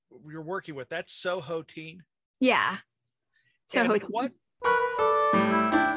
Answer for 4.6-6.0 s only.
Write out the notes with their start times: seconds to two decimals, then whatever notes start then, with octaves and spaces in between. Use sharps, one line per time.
4.64 A#4 B4 C#6 F#6
4.81 B4
4.99 A4 D5
5.33 A2 G3
5.50 E4
5.72 D4 E4 G5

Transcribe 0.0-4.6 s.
you're working with that's soho teen? Yeah. Soho and what